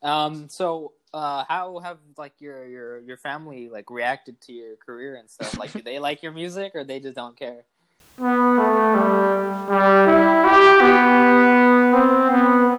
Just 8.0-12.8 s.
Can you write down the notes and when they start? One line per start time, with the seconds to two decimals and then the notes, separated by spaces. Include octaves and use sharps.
8.21 B3
8.58 A3
8.95 G3
9.69 G3
10.06 E4
10.44 G4
10.81 B3
11.93 C4
12.30 B3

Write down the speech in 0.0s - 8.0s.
Um, so uh, how have like your your your family like reacted to your career and stuff? Like, do they like your music or they just don't care?